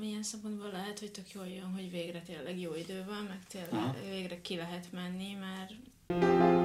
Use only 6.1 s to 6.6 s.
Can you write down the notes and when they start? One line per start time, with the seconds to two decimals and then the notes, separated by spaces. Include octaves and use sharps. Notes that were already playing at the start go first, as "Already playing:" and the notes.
Already playing: F3
6.21 C4 G4
6.39 F3 F4 G#4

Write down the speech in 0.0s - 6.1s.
milyen szempontból lehet, hogy tök jól jön, hogy végre tényleg jó idő van, meg tényleg Aha. végre ki lehet menni, mert